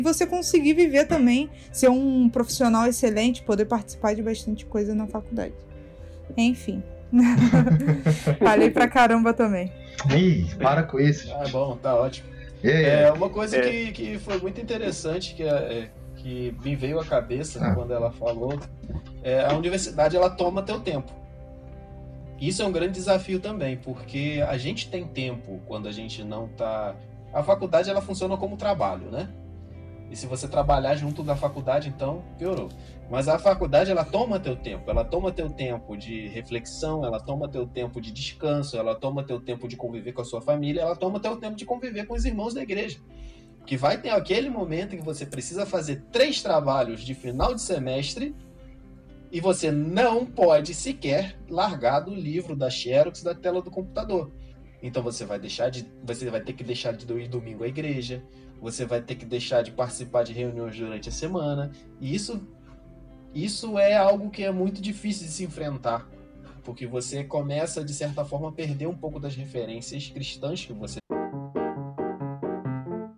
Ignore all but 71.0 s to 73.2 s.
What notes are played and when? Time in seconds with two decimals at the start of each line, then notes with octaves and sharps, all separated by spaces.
71.10 F#3 A#3 D#4 G4
71.32 C#3
71.55 F#3 A#3 D#4 G4
71.76 C#3
71.98 F#3 A#3 D#4 G4
72.20 C#3
72.42 F#3 A#3 D#4 G4
72.65 C3
72.86 F3
72.91 A3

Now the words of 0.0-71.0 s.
e você conseguir viver também, ser um profissional excelente, poder participar de bastante coisa na faculdade. Enfim. Falei pra caramba também. Ih, para com isso. Ah, bom, tá ótimo. É, uma coisa é. que, que foi muito interessante que, é, que me veio à cabeça ah. quando ela falou, é, a universidade ela toma teu tempo. Isso é um grande desafio também, porque a gente tem tempo quando a gente não tá. A faculdade ela funciona como trabalho, né? E se você trabalhar junto da faculdade, então piorou. Mas a faculdade ela toma teu tempo, ela toma teu tempo de reflexão, ela toma teu tempo de descanso, ela toma teu tempo de conviver com a sua família, ela toma teu tempo de conviver com os irmãos da igreja. Que vai ter aquele momento em que você precisa fazer três trabalhos de final de semestre e você não pode sequer largar do livro da Xerox da tela do computador. Então você vai deixar de, você vai ter que deixar de ir domingo à igreja, você vai ter que deixar de participar de reuniões durante a semana, e isso isso é algo que é muito difícil de se enfrentar, porque você começa de certa forma a perder um pouco das referências cristãs que você